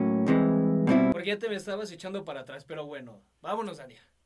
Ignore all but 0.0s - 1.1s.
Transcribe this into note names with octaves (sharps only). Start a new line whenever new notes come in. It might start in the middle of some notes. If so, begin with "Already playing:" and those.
Already playing: A2 F#3 A#3 C#4
C2 C3 E3 G#3
B2 G3 C4 E4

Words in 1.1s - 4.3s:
Porque ya te me estabas echando para atrás, pero bueno, vámonos, Dania.